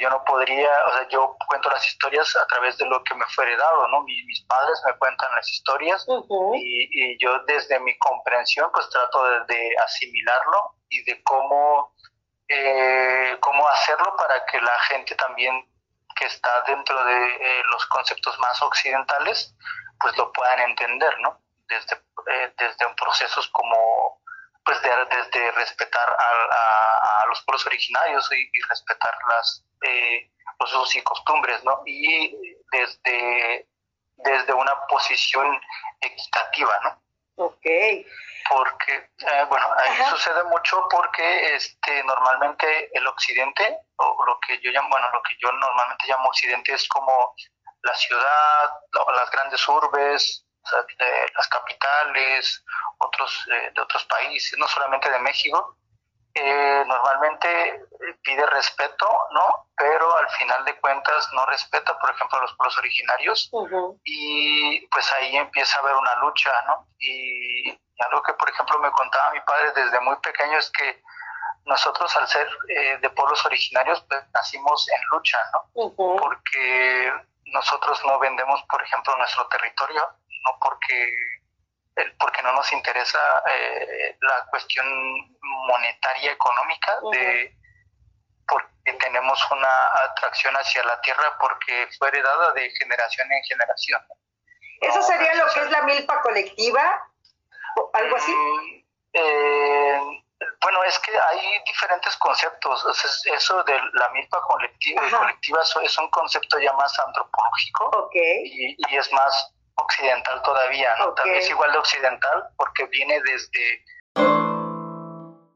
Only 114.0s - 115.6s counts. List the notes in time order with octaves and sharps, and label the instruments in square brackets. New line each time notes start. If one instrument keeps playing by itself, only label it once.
[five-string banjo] E3 A3 D4 C5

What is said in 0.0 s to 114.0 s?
yo no podría, o sea, yo cuento las historias a través de lo que me fue heredado, ¿no? mis padres me cuentan las historias y, yo desde mi comprensión pues trato de asimilarlo y de cómo, eh, cómo hacerlo para que la gente también que está dentro de eh, los conceptos más occidentales, pues lo puedan entender, ¿no? Desde, eh, desde procesos como, pues desde respetar a, los pueblos originarios y, respetar las, los usos y costumbres, ¿no? Y desde, desde una posición equitativa, ¿no? Ok porque eh, bueno ahí sucede mucho porque este normalmente el occidente o lo que yo llamo bueno lo que yo normalmente llamo occidente es como la ciudad las grandes urbes las capitales otros eh, de otros países no solamente de México eh, normalmente pide respeto, ¿no? Pero al final de cuentas no respeta, por ejemplo, a los pueblos originarios y pues ahí empieza a haber una lucha, ¿no? Y, algo que, por ejemplo, me contaba mi padre desde muy pequeño es que nosotros al ser eh, de pueblos originarios, pues nacimos en lucha, ¿no? Porque nosotros no vendemos, por ejemplo, nuestro territorio, no porque porque no nos interesa eh, la cuestión monetaria económica de porque tenemos una atracción hacia la tierra porque fue heredada de generación en generación. ¿Eso sería lo que es la milpa colectiva? ¿Algo así? Mm, eh, bueno, es que hay diferentes conceptos. Eso de la milpa colectiva, colectiva es un concepto ya más antropológico y, y, es más occidental todavía, ¿no? También es igual de occidental porque viene desde